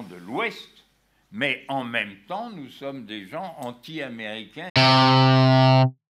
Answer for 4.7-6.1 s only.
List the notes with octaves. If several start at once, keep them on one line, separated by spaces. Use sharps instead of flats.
C3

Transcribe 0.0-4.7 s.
de l'Ouest, mais en même temps, nous sommes des gens anti-américains